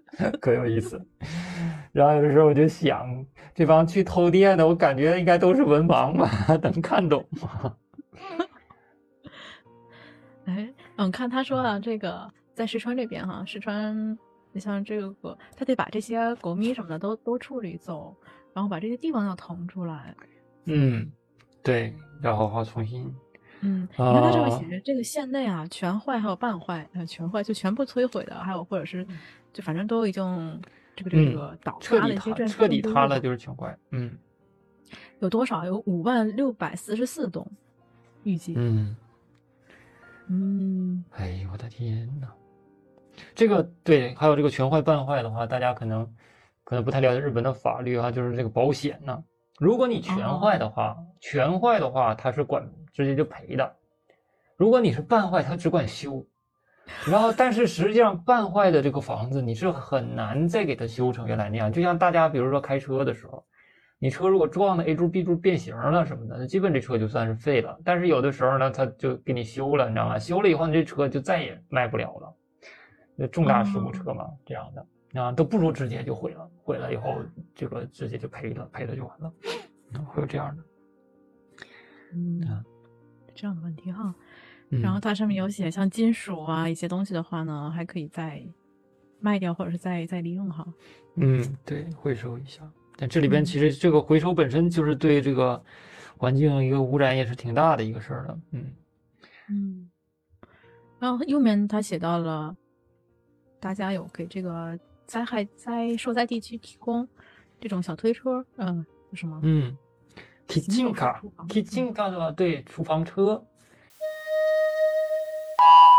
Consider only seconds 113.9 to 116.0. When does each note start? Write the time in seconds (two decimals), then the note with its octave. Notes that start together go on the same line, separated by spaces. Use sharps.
114.01 D#5
115.59 G#5 B5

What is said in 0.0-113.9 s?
可有意思。然后有的时候我就想，这帮去偷电的，我感觉应该都是文盲吧，能看懂吗？哎，嗯，看他说啊，这个在石川这边哈，石川，你像这个，他得把这些国咪什么的都都处理走，然后把这些地方要腾出来。嗯。对，要好好重新。嗯，你看它这个写着，这个县内啊，全坏还有半坏，呃，全坏就全部摧毁的，还有或者是就反正都已经这个这个倒塌了一些彻底塌了就是全坏。嗯，有多少？有五万六百四十四栋，预计。嗯嗯，哎呦我的天呐，这个对，还有这个全坏半坏的话，大家可能可能不太了解日本的法律啊，就是这个保险呢。如果你全坏的话，全坏的话，他是管直接就赔的。如果你是半坏，他只管修。然后，但是实际上半坏的这个房子，你是很难再给它修成原来那样。就像大家比如说开车的时候，你车如果撞的 A 柱 B 柱变形了什么的，那基本这车就算是废了。但是有的时候呢，他就给你修了，你知道吗？修了以后，你这车就再也卖不了了。那重大事故车嘛，这样的。啊，都不如直接就毁了，毁了以后这个直接就赔了，赔了就完了，会有这样的，嗯，这样的问题哈。然后它上面有写，像金属啊一些东西的话呢，还可以再卖掉或者是再再利用哈。嗯，对，回收一下。但这里边其实这个回收本身就是对这个环境一个污染也是挺大的一个事儿了。嗯嗯。然后右面他写到了，大家有给这个。灾害灾受灾地区提供这种小推车，嗯，什么？嗯 car 的话，对，厨房车。